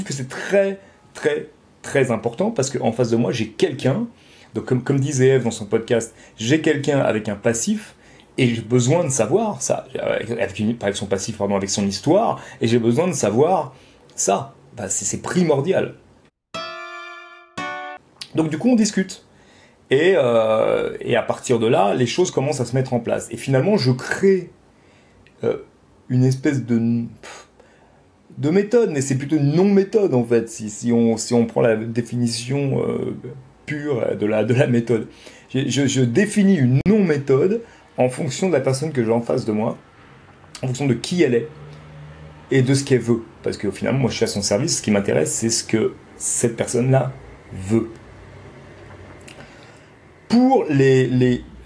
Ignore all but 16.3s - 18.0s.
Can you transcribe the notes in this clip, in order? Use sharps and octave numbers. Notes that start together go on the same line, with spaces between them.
F4 E5 D6
D4 F#4